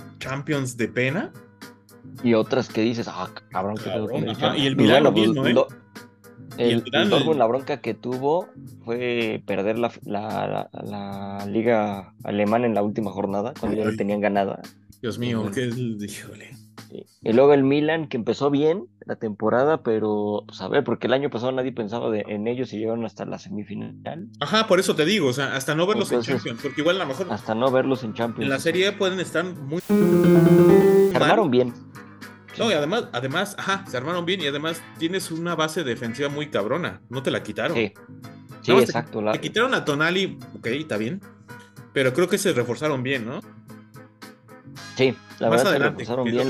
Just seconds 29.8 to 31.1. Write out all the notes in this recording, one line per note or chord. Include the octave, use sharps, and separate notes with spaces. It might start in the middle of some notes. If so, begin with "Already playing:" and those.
G#3
F3
F3
F3
E3
F3
F3
G3
G3